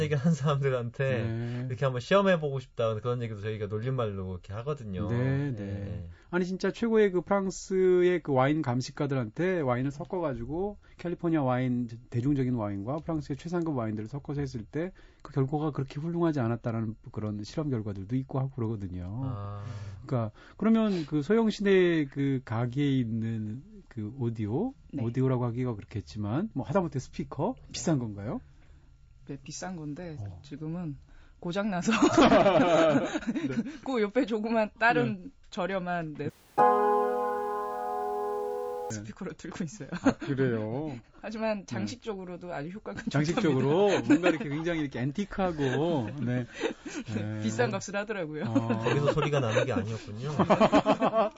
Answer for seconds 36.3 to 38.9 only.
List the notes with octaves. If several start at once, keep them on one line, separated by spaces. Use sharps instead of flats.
G#3 B3 G#4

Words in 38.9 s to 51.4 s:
스피커로 들고 있어요. 아, 그래요. 하지만 네. 장식적으로도 아주 효과가 장식적으로 뭔가 이렇게 굉장히 이렇게 앤티크하고 네. 네. 비싼 값을 하더라고요. 어. 거기서 소리가 나는 게 아니었군요.